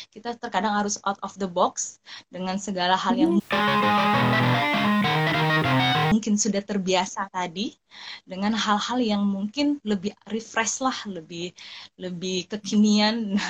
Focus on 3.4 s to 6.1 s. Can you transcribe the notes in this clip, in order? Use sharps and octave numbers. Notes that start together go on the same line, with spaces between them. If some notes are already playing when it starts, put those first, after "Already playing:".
G#3 D5
C#5
G#3 C5
D5
B2 C#5
E5
D4
F5
G#3 F5
D#3 F#5
E5
D#3 F5
D#5
C3 F5
F#5
D#3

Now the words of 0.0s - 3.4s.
Kita terkadang harus out of the box dengan segala hal yang hmm.